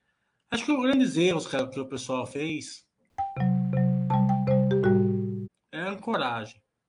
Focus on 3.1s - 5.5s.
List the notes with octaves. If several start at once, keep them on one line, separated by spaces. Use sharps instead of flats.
G5
C3 F#3
C3 F#3
C3 G3 A5
G5
C3 G3 C5
G4
A2 G3 F#4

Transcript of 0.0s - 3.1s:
Acho que os grandes erros que, que o pessoal fez